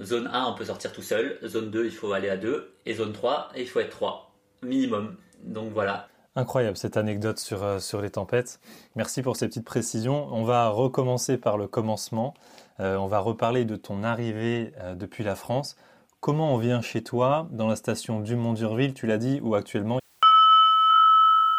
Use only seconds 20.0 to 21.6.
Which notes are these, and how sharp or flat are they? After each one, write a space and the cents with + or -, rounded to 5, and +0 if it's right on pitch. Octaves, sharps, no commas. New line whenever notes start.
E6 -25
E6 +45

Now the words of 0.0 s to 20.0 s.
Zone 1, on peut sortir tout seul. Zone 2, il faut aller à 2. Et zone 3, il faut être 3. Minimum. Donc voilà. Incroyable cette anecdote sur, euh, sur les tempêtes. Merci pour ces petites précisions. On va recommencer par le commencement. Euh, on va reparler de ton arrivée euh, depuis la France. Comment on vient chez toi dans la station du Mont-Durville, tu l'as dit, où actuellement